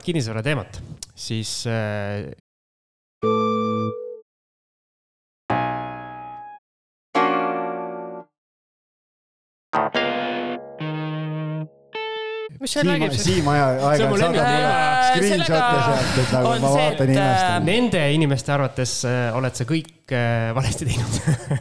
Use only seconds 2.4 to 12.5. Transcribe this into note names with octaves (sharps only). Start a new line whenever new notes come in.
A2 A4 B4 D6
B1 G#5
F3 A#3 C#4 D4 F#4
D2 A2 D#3
C#2 A#3 B3 F4 F5
D#3
A4